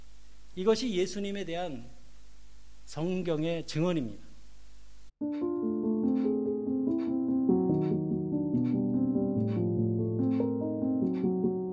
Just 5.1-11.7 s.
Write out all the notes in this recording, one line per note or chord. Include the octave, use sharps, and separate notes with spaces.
D4
F4
A3
A3
C4
G#4
G#4
C4
E4
C4
C4
F#3
D#3
F#3
F#3
D4
B2
G3
C4
G3
A2
F3
A2
A3
C4
A#4
D#4
C4
F#3
F#3
F#3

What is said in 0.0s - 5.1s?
이것이 예수님에 대한 성경의 증언입니다.